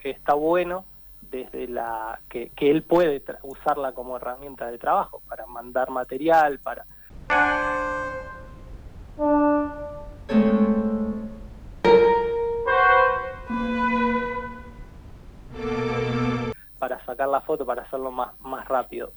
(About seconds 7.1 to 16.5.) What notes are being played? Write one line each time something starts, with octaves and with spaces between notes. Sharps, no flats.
D4 C5 F#5 G#5
D4
G#3 A3 C4 A4 C#5
A#4
F#4 B4 C5
A#3 B4
B2 A#3 A4 D6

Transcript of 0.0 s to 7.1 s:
bueno desde la que, él puede usarla como herramienta de trabajo para mandar material, para,